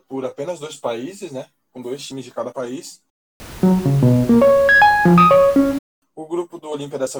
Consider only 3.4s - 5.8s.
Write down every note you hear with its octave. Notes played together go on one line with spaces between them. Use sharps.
F#3
C#3
B2
A#3
C#5
G#6
G#5
F3
D#6
C#5
C#4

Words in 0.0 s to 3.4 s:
por apenas dois países, né, com dois times de cada país,